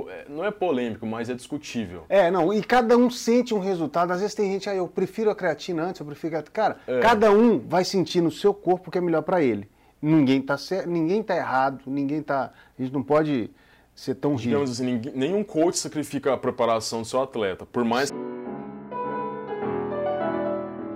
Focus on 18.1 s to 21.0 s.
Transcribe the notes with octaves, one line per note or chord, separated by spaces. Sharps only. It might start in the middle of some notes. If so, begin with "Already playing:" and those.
Already playing: C#3 F#3 B3 D4 A4
D2 C#3 G#3
B4
D2 C#3 G#3 A4
B4
A4
A4
G#4
E2 B2 G#3 C#4 E4 G#4
D5
F#5
E2 B2 G#3 C#4 E4 E5
D5
E5
A2 G#3 D4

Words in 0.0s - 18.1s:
não é polêmico, mas é discutível. É, não, e cada um sente um resultado. Às vezes tem gente, ah, eu prefiro a creatina antes, eu prefiro a... Cara, é. cada um vai sentir no seu corpo o que é melhor para ele. Ninguém tá certo, ninguém tá errado, ninguém tá, a gente não pode ser tão Digamos assim, ninguém, nenhum coach sacrifica a preparação do seu atleta, por mais